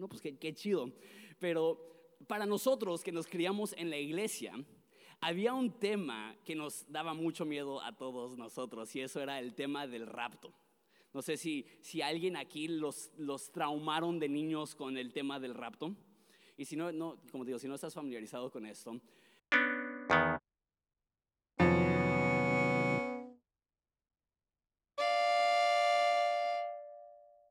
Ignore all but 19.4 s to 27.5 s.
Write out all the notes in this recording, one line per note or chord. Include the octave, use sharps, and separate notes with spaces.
B3 C#4 D4
E2 D#3 B3
F2 C3 D#3 F#3 B3 C#4
D5 F5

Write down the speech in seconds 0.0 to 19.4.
No, pues qué, qué chido. Pero para nosotros que nos criamos en la iglesia, había un tema que nos daba mucho miedo a todos nosotros y eso era el tema del rapto. No sé si, si alguien aquí los, los traumaron de niños con el tema del rapto. Y si no, no, como digo, si no estás familiarizado con esto,